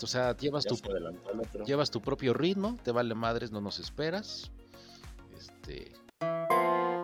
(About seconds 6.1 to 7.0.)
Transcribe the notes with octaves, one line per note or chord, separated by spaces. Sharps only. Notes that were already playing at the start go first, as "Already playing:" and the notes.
E3 E5
F3 A#3 B3 C6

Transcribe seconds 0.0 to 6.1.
O sea, llevas Ya tu se llevas tu propio ritmo, te vale madres, no nos esperas. Este,